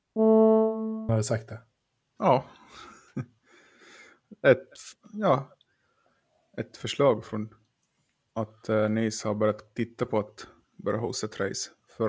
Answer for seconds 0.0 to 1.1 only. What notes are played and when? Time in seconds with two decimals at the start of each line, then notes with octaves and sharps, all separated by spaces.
0.17 A3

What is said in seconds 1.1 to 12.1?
hade sagt det? Ja. Ett, ja. Ett förslag från att uh, Nice har börjat titta på att börja hosta ett race. För